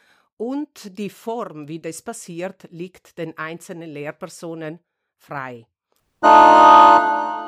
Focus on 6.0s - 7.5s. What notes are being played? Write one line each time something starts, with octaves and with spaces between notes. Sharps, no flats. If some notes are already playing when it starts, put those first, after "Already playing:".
A3 D4 D#4 F4 D#5 F#6